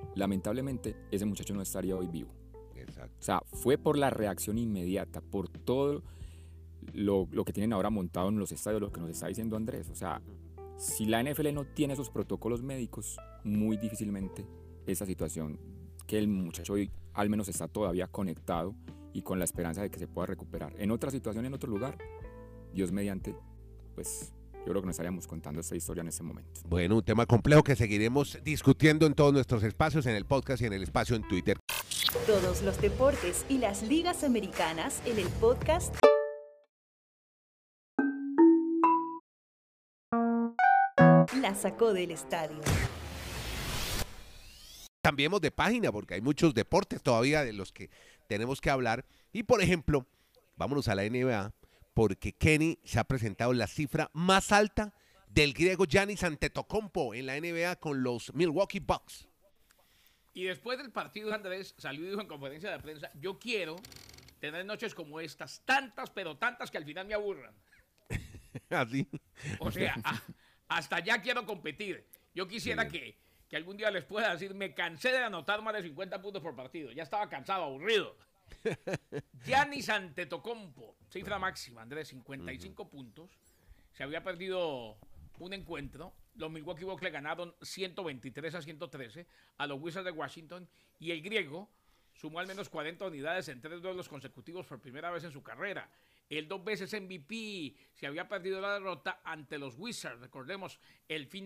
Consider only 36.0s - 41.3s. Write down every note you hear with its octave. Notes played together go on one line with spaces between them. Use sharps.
A4 D5
C#4
E4
B5
A#3
F#5 G5
E3 B3 C#5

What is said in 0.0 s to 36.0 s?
lamentablemente ese muchacho no estaría hoy vivo. Exacto. O sea, fue por la reacción inmediata, por todo lo, lo, que tienen ahora montado en los estadios, lo que nos está diciendo Andrés. O sea, si la NFL no tiene esos protocolos médicos, muy difícilmente esa situación que el muchacho hoy al menos está todavía conectado y con la esperanza de que se pueda recuperar. En otra situación, en otro lugar, Dios mediante, pues yo creo que nos estaríamos contando esta historia en ese momento. Bueno, un tema complejo que seguiremos discutiendo en todos nuestros espacios, en el podcast y en el espacio en Twitter. Todos los deportes y las ligas americanas en el podcast